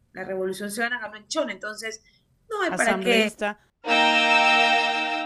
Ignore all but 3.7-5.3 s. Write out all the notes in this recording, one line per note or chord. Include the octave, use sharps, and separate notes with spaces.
A#3 D#4 F5 G5 E6 A#6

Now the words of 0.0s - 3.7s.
La Revolución Ciudadana ganó en Chone. Entonces, no hay para qué